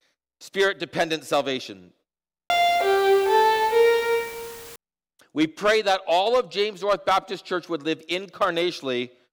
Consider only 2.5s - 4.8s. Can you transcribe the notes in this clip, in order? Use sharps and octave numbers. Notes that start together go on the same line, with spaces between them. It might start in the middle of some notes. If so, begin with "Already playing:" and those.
Already playing: F5
G4
A4
A#4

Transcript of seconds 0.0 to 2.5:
spirit dependent salvation.